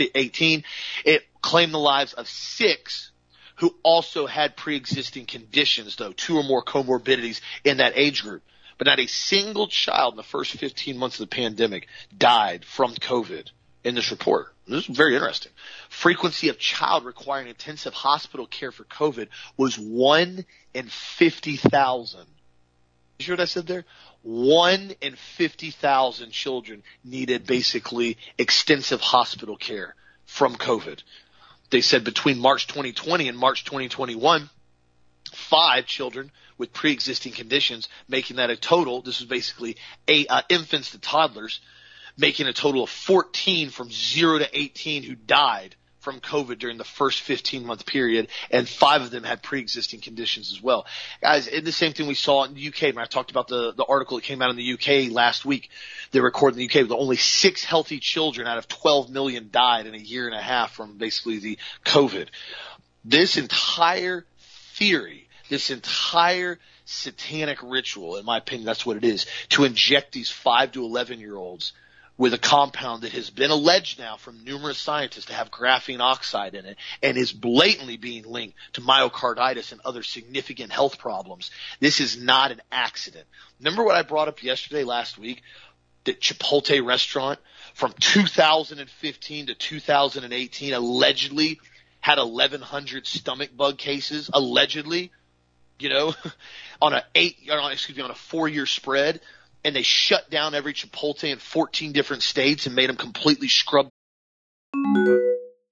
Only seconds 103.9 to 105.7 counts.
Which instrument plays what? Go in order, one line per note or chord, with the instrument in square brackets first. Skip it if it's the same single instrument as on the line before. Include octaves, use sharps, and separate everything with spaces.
[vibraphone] C#4
G#3
F#4
B4